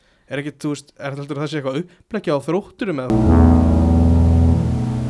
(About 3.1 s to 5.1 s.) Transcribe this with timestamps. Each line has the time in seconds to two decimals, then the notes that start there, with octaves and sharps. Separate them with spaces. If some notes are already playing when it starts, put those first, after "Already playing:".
Already playing: B1 A2 A3
3.26 E2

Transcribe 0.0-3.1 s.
Er ekki, þú veist, er þetta heldur að það sé eitthvað uppleggja á þrótturum eða